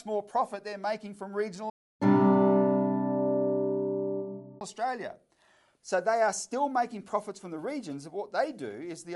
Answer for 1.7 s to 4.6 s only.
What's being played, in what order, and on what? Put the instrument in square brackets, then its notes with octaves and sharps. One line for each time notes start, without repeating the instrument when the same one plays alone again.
[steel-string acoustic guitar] C3 G3 D4